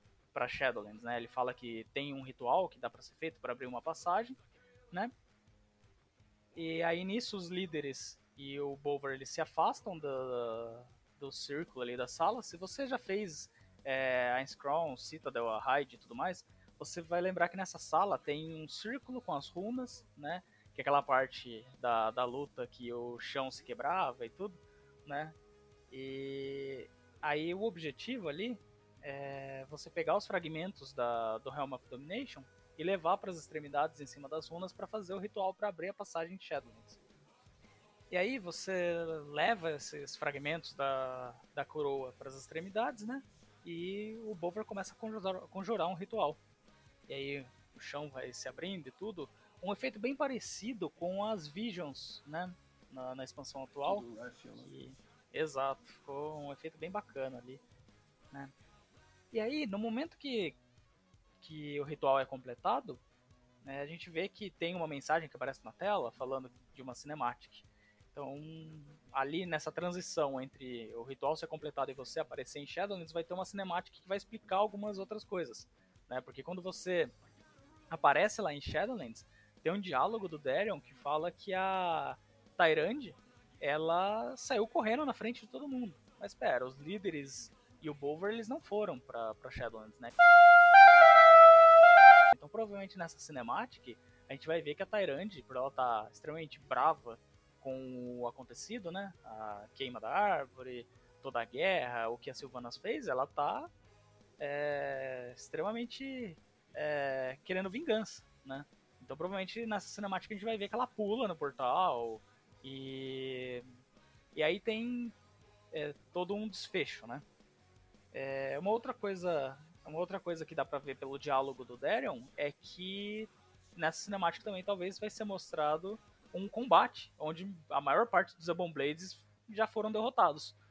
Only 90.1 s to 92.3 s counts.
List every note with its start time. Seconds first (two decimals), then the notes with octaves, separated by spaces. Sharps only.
90.19 F5
90.74 G5
90.88 F5
91.01 E5
91.15 E5
91.83 F5
91.97 G5
92.11 F5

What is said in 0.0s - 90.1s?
para Shadowlands, né? Ele fala que tem um ritual que dá para ser feito para abrir uma passagem, né? E aí nisso os líderes e o Bolvar eles se afastam do, do círculo ali da sala. Se você já fez é, a Scrum, Citadel, a Raid e tudo mais, você vai lembrar que nessa sala tem um círculo com as runas, né? que é aquela parte da, da luta que o chão se quebrava e tudo, né? E aí o objetivo ali é você pegar os fragmentos da, do Helm of Domination e levar para as extremidades em cima das runas para fazer o ritual para abrir a passagem de Shadowlands. E aí você leva esses fragmentos da, da coroa para as extremidades, né? E o Bover começa a conjurar, conjurar um ritual. E aí o chão vai se abrindo e tudo. Um efeito bem parecido com as Visions, né? Na, na expansão atual. E, exato, ficou um efeito bem bacana ali. Né? E aí, no momento que, que o ritual é completado, né, a gente vê que tem uma mensagem que aparece na tela falando de uma cinemática. Então, ali nessa transição entre o ritual ser completado e você aparecer em Shadowlands, vai ter uma cinemática que vai explicar algumas outras coisas. Né? Porque quando você aparece lá em Shadowlands, tem um diálogo do Darion que fala que a Tyrande ela saiu correndo na frente de todo mundo. Mas espera, os líderes e o Bolver eles não foram para Shadowlands, né?